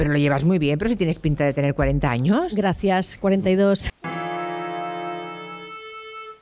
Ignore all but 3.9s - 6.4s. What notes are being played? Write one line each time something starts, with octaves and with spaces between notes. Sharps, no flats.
D3 E3 F3 D#4 F4 A4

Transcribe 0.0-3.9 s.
Pero lo llevas muy bien, pero si tienes pinta de tener 40 años. Gracias, 42.